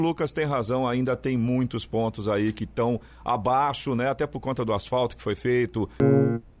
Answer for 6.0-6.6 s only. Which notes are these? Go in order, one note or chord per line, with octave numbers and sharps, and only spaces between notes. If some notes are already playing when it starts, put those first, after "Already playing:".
Already playing: A#2 C#3